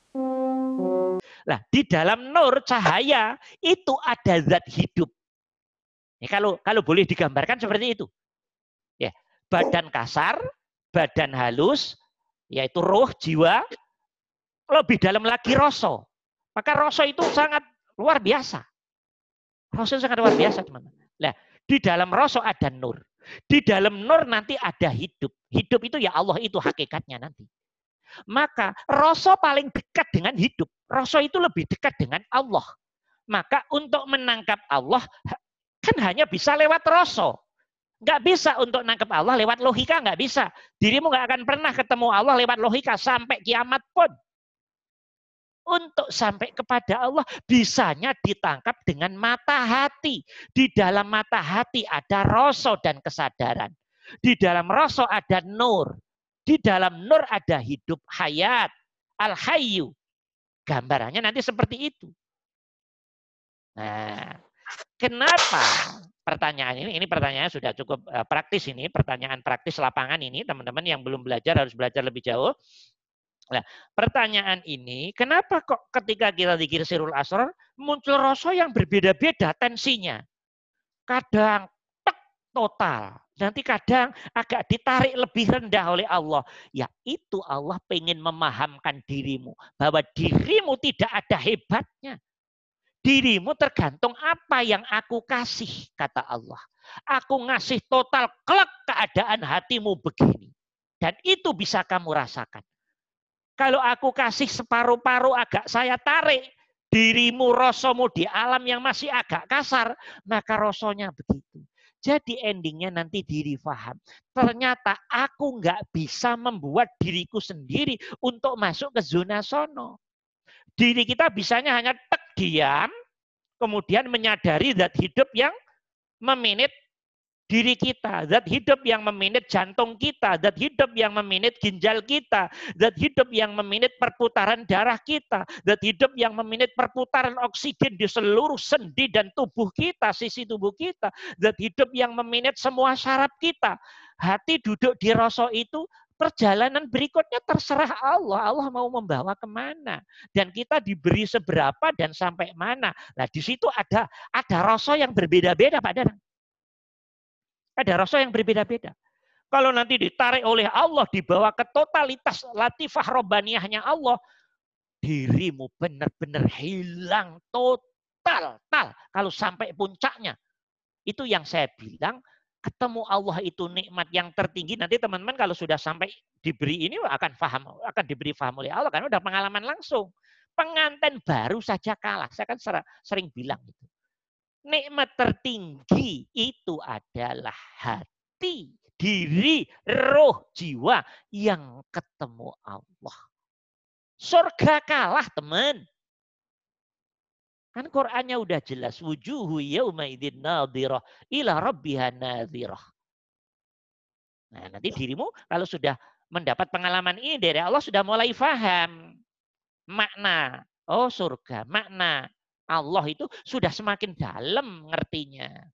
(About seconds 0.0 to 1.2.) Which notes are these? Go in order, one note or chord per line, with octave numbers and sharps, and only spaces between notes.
C4
F#3